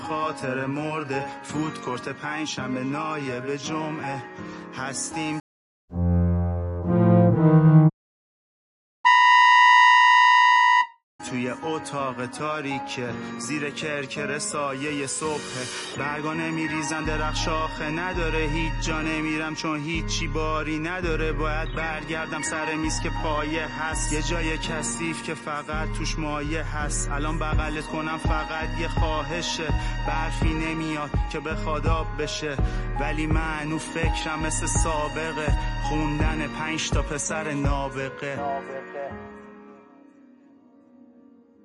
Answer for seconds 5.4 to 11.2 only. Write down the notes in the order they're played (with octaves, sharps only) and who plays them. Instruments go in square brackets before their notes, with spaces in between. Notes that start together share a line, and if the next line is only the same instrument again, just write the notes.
[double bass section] F2
A2 F3
D#3 E3
[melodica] A#5 B5